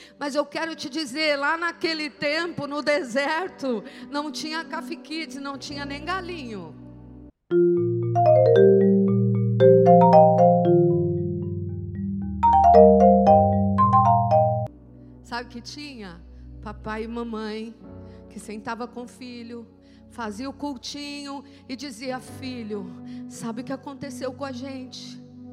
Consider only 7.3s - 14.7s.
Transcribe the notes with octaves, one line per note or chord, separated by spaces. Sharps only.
F3 F4
A#2
A#2
F5
A#2 D#5
C5
A#4
G3 G4
G3
A#2
A#2
F3 G4 C5
F3 C5 F5
A#5
A#2 D#5 G5
F3 C5 F5
D#3 F4
G2
G3
G2
D#2
G3
D#2
D#2 A#5
G5
F5
G3 A#4 D#5
G3 C5 F5
G2 D#5 G5
G3
A#2 C6
G5 C6
A#2 F5 A#5
A#2 D#5 G5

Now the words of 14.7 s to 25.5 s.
Sabe o que tinha? Papai e mamãe, que sentava com o filho, fazia o cultinho e dizia: Filho, sabe o que aconteceu com a gente?